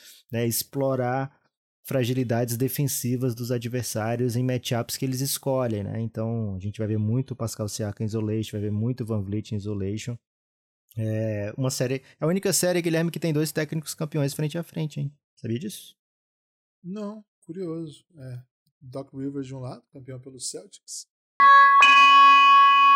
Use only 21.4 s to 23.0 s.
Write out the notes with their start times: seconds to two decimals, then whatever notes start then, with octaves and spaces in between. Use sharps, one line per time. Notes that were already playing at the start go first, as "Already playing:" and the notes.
Already playing: C#6 G#6 B6
21.81 C#6 G#6 D#7 F#7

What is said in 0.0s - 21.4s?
né, explorar fragilidades defensivas dos adversários em matchups que eles escolhem, né? Então a gente vai ver muito Pascal Siakam em isolation, vai ver muito Van Vliet em isolation. É uma série, é a única série Guilherme que tem dois técnicos campeões frente a frente, hein? Sabia disso? Não, curioso. É. Doc Rivers de um lado, campeão pelo Celtics,